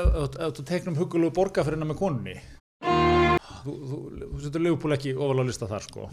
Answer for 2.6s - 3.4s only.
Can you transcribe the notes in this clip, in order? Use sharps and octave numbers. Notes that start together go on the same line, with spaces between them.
D#2 D#3 F4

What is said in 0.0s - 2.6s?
þú teiknum hugulegu borgarferðina með konunni,